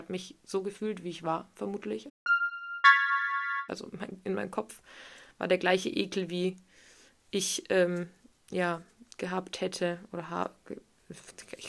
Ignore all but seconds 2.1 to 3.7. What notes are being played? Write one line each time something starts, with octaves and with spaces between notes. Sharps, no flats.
F6
C#6 F6 G#6 A6 B6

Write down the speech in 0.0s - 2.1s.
habe mich so gefühlt, wie ich war, vermutlich.